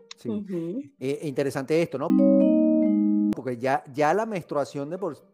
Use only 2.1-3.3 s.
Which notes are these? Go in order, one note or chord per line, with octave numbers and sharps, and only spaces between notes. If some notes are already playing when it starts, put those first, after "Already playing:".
Already playing: G3 C4 D#4
C#5
A#3 D#4 D#5
G#3 D#4